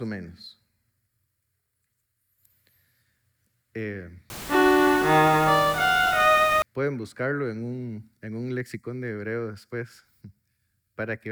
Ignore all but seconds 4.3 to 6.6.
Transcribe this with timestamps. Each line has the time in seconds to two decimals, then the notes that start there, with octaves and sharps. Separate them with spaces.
4.50 D4 F#4
5.05 D#3
5.48 D5
5.77 F5 F#5
6.15 D#5